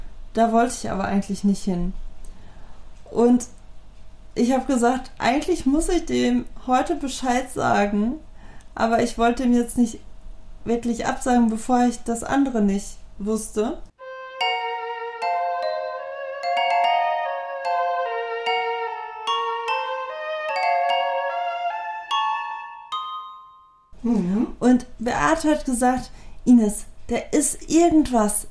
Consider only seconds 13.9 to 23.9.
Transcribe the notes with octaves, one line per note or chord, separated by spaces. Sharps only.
C5
A#4 F#5 A#5
C5 F5 A5
D#5
C#5
F5
F#5 A#5
F5 A5
D#5 F#5 A#5
C#5
C5 F5 A5
A#4
F#5 A#5
A4
A#4 A#5 C#6
C5 A5 C6
D#5
C#5 A5
F#5
F5 A5
F#5 A#5
F5
A5
A5 A#5 C#6
C6 D#6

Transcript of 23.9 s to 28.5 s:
Mhm. Und Beate hat gesagt, Ines, da ist irgendwas.